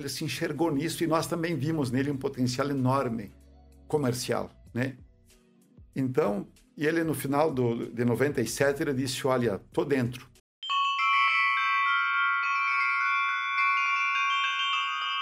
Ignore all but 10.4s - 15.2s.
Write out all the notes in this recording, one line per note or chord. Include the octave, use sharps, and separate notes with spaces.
G7
C#6 E7 F#7
E7 F#7
E6 C7 D7
B6 C#7
C#6 B6 C#7
G6
F6
F6
C#6 D#7
D7
C#6 C#7
C7 D7
F#6
F#6
C#6 C7 D7
D#7 F7
C#6
D7 E7
G6 D#7 F7
F7 G7
G6 E7 F#7
F7 G7
D#6 E7 F#7
D#6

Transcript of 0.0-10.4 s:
ele se enxergou nisso e nós também vimos nele um potencial enorme comercial, né? Então, e ele no final do, de 97, ele disse, olha, tô dentro.